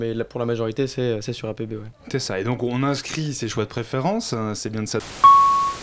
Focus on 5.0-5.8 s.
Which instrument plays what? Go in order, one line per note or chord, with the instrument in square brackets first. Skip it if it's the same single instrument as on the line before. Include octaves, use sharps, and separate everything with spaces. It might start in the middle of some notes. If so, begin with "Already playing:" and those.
[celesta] C#6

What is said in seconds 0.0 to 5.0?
mais pour la majorité, c'est c'est sur APB. Ouais. C'est ça, et donc on inscrit ses choix de préférence, hein, c'est bien de ça